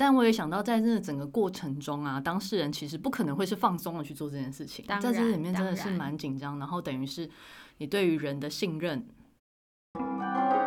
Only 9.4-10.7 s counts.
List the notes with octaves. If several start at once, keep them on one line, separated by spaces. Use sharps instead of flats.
E3 G3 C4
D5 F#5 G5
C4 C#4 F4 D6
D#4 G#4 B4 C5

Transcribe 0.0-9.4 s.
但我也想到，在这整个过程中啊，当事人其实不可能会是放松的去做这件事情，当在这里面真的是蛮紧张，然后等于是你对于人的信任。